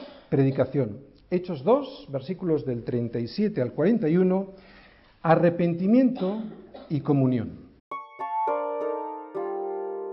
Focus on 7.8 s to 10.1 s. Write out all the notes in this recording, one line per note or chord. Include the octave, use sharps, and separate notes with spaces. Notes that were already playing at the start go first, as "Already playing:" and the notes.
C#6
F5 A5 C#6
D4 A#4 C5 D5
D#4 A4 A#4
G3 F4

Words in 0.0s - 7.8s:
predicación. Hechos 2, versículos del 37 al 41, arrepentimiento y comunión.